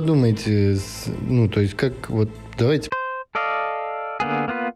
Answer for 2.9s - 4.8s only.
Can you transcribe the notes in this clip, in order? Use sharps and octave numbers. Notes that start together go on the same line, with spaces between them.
C5
A4 D5 D#5 F5
D3 A#3 B3 G#4
A#3 B3 F4 B4